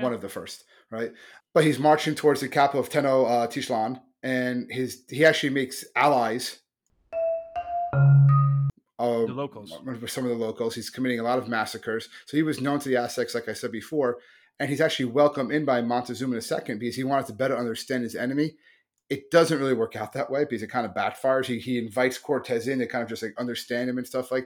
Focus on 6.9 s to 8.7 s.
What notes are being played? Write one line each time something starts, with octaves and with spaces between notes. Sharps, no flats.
E5
F5
C#3
D#6